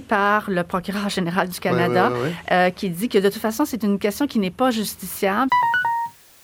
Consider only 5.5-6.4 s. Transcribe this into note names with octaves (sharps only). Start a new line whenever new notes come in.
B5
A#5
F#6
A#5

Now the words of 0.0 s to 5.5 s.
par le procureur général du Canada, oui, oui, oui. euh, qui dit que de toute façon, c'est une question qui n'est pas justiciable.